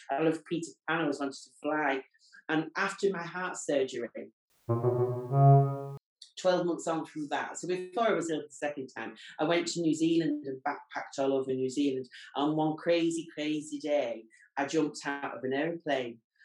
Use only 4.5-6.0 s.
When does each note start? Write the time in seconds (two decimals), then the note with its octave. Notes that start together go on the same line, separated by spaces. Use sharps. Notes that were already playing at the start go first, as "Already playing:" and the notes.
4.69 A#2
4.83 B2
4.98 B2
5.27 C#3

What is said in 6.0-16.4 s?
12 months on from that. So before I was ill the second time, I went to New Zealand and backpacked all over New Zealand. On one crazy, crazy day, I jumped out of an aeroplane